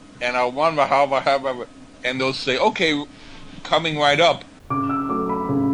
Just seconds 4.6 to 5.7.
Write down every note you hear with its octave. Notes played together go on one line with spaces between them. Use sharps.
C#3 D6
E6
F#3 A3 D6
B5
C#3